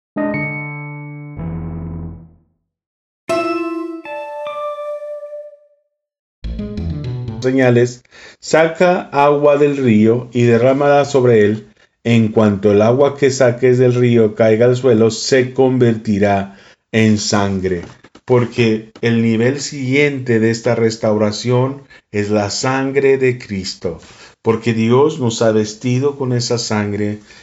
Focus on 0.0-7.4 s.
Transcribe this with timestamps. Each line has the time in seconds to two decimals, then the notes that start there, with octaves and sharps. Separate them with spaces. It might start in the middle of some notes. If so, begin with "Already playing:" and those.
0.16 G#3 D4 D#5
0.34 D3 C#7
1.37 F1 E3
3.29 E4 F4 E5 E6
4.05 D5 A5
4.47 D6
6.44 A1
6.59 G#3
6.77 E2
6.90 D3
7.04 B2
7.28 A2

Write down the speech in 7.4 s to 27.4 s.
señales, saca agua del río y derrámala sobre él. En cuanto el agua que saques del río caiga al suelo, se convertirá en sangre. Porque el nivel siguiente de esta restauración es la sangre de Cristo porque Dios nos ha vestido con esa sangre